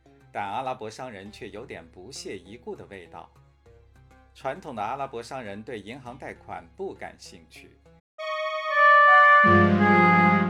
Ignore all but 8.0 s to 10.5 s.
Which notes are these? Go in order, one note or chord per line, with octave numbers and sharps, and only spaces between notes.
D#5 C#6
D5
F#5 C6
G2 F3 G#3
G#4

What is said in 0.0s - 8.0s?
但阿拉伯商人却有点不屑一顾的味道。传统的阿拉伯商人对银行贷款不感兴趣，